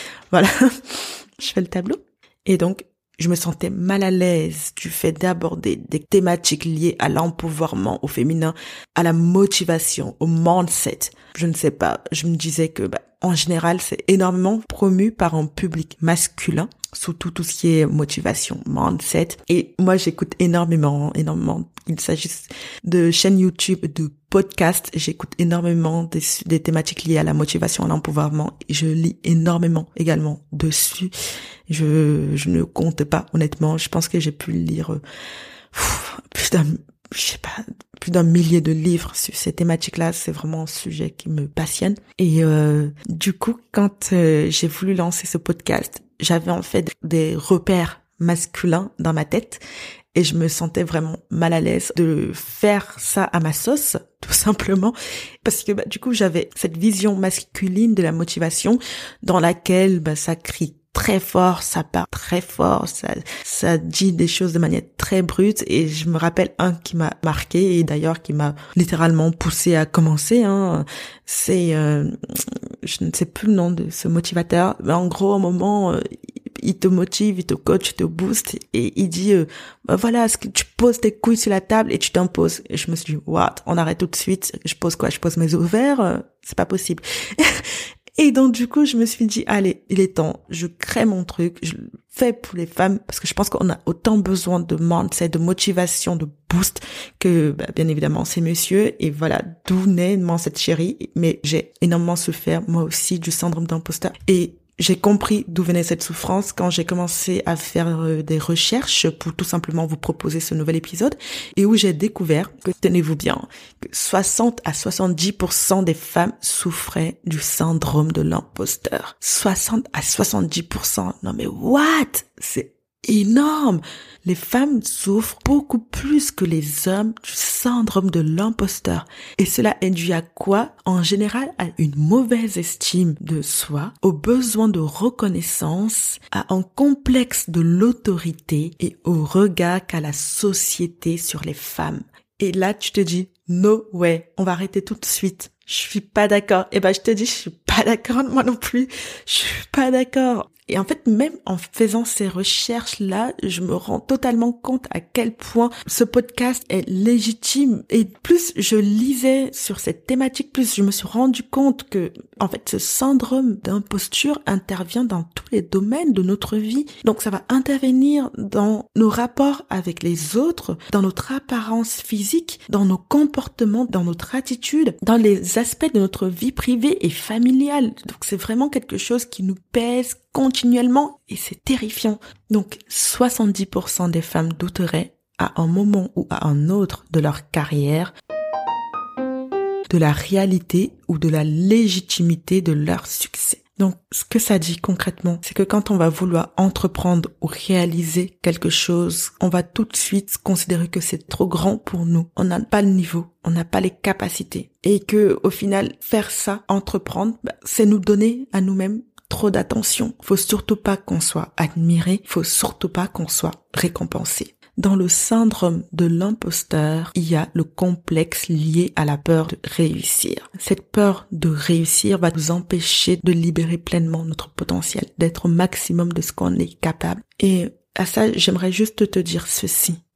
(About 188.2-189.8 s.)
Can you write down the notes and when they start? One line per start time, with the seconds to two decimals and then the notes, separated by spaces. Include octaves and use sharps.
188.30 D#5
188.53 G5
188.67 A#5
188.94 D#6
189.17 C4
189.52 G4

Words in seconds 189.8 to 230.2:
de la réalité ou de la légitimité de leur succès. Donc, ce que ça dit concrètement, c'est que quand on va vouloir entreprendre ou réaliser quelque chose, on va tout de suite considérer que c'est trop grand pour nous. On n'a pas le niveau, on n'a pas les capacités. Et que, au final, faire ça, entreprendre, bah, c'est nous donner à nous-mêmes trop d'attention. Faut surtout pas qu'on soit admiré, faut surtout pas qu'on soit récompensé. Dans le syndrome de l'imposteur, il y a le complexe lié à la peur de réussir. Cette peur de réussir va nous empêcher de libérer pleinement notre potentiel, d'être au maximum de ce qu'on est capable. Et à ça, j'aimerais juste te dire ceci.